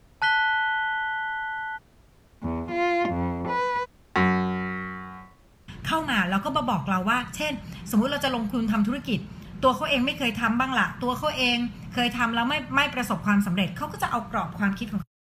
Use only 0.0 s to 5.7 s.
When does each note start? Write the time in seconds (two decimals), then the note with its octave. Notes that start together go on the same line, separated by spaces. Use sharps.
0.22 A5 F#6 B6 G7
2.42 E2
2.72 F4
3.09 F2
3.48 B4
4.16 F#2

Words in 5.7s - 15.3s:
เข้ามาแล้วก็มาบอกเราว่า เช่นสมมุติเราจะลงทุนทำธุรกิจตัวเขาเองไม่เคยทำบ้างละตัวเขาเองเคยทำแล้วไม่ไม่ประสบความสำเร็จ เขาก็จะเอากรอบความคิดของเขา